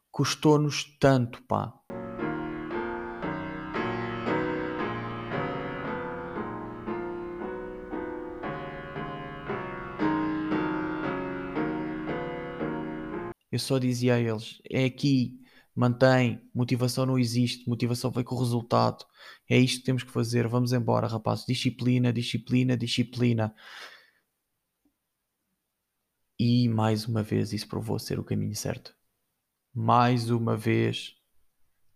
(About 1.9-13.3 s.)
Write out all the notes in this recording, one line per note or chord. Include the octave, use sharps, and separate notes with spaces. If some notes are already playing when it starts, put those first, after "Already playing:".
Already playing: B1 A#2 F#3 A#3 C#4
D#2 D#3 A#3 F4
F2 F3 A#3
G#1 F#2 D#3
B1 A#2 F#3
G#1 F#2 D#3 F#3 B3
A#1 A#2 G#3
F1 D#2 C#3 F#3 B3
F#1 F2 F3 B3
B1 A#2 G#3 D#4
G#2 F3 A#3 F4
G#2 F#3 B3 F#4
F2 F3 B3 D#4 F#4
D#2 C#3 G#3 C#4 F#4
D#2 C#3 G#3
C#2 B2 F#3
F#2 D#3 G#3 D#4
F#1 F2 D#3 F#3
C#2 C#3 F#3 C#4
D#2 D#3 F#3 A#3
D#2 C#3 F3 B3
D#2 D#3 F#3 A#3 C#4
A#2 F3 G#3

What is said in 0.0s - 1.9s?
Custou-nos tanto, pá.